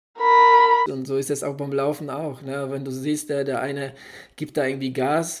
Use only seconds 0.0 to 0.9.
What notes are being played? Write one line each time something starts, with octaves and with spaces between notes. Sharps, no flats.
A#4 B5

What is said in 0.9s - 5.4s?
Und so ist es auch beim Laufen auch. Ne? Wenn du siehst, der, der eine gibt da irgendwie Gas.